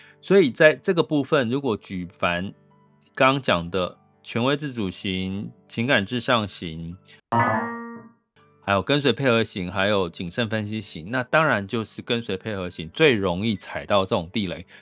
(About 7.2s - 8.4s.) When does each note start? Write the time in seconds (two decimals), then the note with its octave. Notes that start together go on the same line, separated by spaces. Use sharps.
7.32 A#2
7.40 B3
7.47 A2
7.54 A#3